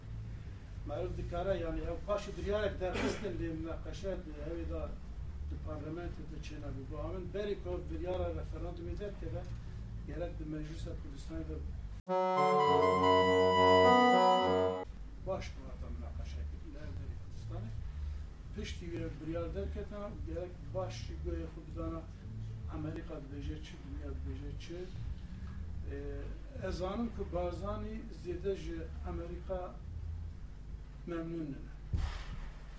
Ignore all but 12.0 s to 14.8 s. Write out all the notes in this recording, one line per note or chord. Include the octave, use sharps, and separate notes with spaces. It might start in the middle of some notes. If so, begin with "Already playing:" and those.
F#3
D3 C6
B5
F#2
C6
F#2
B5
F#2
F#2
B3
F#3
F#2